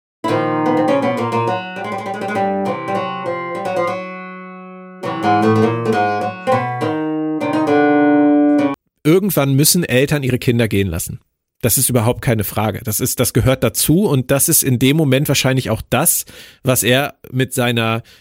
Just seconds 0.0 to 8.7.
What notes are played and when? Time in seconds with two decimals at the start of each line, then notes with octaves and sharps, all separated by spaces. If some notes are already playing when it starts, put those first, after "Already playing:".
0.24 E4
0.28 A#2 D#3 F3 D#4
0.66 B3
0.77 C4
0.88 C#3 C#4
1.02 B2 B3
1.17 A#2 A#3
1.32 A#2 A#3
1.47 F#3
1.76 G3
1.84 G#3
1.92 G3
1.98 G#3
2.06 G3
2.14 G#3
2.21 G3
2.28 G#3
2.35 G2 G3
2.65 C3 E3 F#3
2.88 G3
2.95 F#3
3.26 F3
3.55 G3
3.65 F#3
3.76 F3
3.87 F#3
5.03 C3 E3 F#3
5.23 G#2 G#3
5.42 A2 A3
5.56 A3
5.62 A#2 A#3
5.85 A3
5.92 G#2 G#3
6.21 F#3
6.47 C4
6.52 B2 B3
6.81 D#3 D#4
7.41 C3 D#3 D4
7.53 D#4
7.67 D3 D4
8.58 C#3 C#4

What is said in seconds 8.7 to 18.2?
irgendwann müssen Eltern ihre Kinder gehen lassen. Das ist überhaupt keine Frage. Das ist, das gehört dazu und das ist in dem Moment wahrscheinlich auch das, was er mit seiner